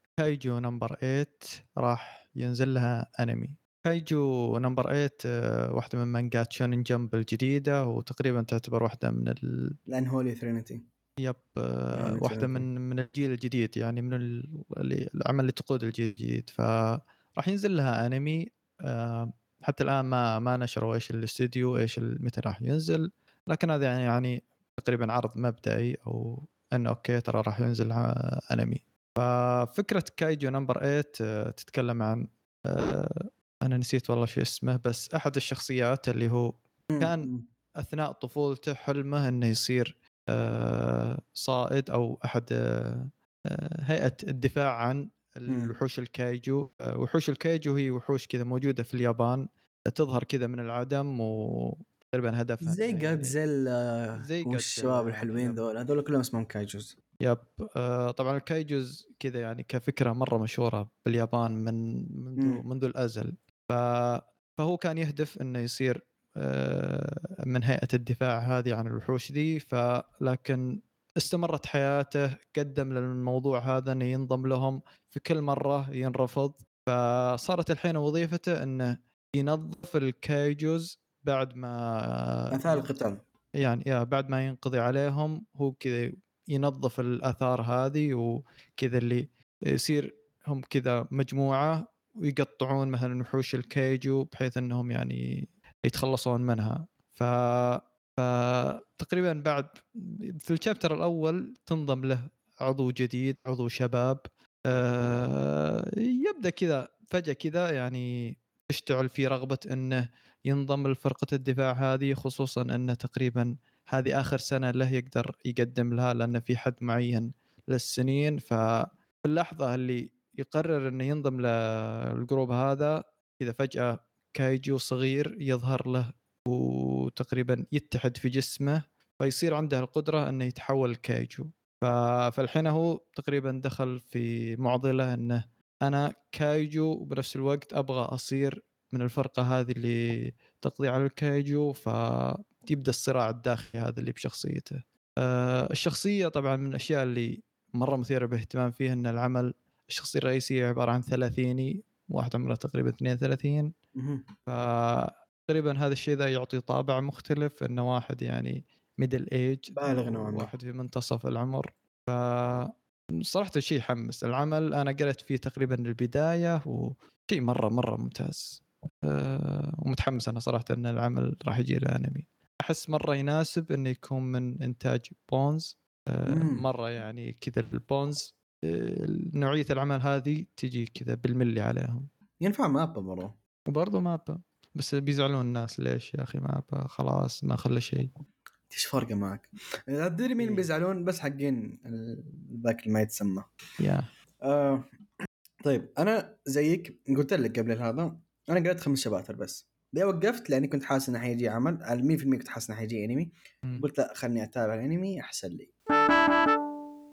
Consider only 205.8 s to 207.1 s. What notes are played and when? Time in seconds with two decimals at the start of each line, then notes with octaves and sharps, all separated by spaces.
205.89 D4 A4
206.09 D4 E4
206.27 D4 E4
206.46 D4 A4